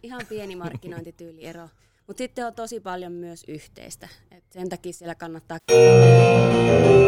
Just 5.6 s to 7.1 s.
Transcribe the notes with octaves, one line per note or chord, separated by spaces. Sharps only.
B2 A#4
B1
F3
A#2
A#1
A#2
E2
C3